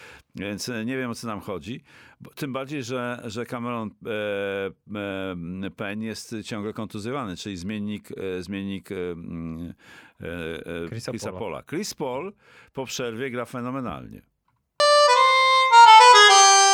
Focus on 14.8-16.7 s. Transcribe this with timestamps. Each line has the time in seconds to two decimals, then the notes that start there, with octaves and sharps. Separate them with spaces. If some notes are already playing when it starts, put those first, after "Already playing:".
Already playing: D5
15.08 B4
15.15 C5
15.72 A#4
15.86 A4
16.00 B4
16.14 G#4
16.30 G4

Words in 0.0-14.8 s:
Więc e, nie wiem, o co nam chodzi. Tym bardziej, że, że Cameron e, e, Penn jest ciągle kontuzjowany, czyli zmiennik, e, zmiennik Chrisa, Chrisa Pola. Chris Paul po przerwie gra fenomenalnie.